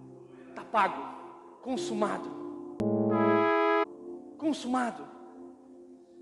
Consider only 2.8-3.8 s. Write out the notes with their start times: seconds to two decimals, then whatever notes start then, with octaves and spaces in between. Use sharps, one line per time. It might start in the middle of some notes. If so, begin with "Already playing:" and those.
Already playing: A2 G#3
3.12 E4 G#4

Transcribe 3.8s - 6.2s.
Consumado.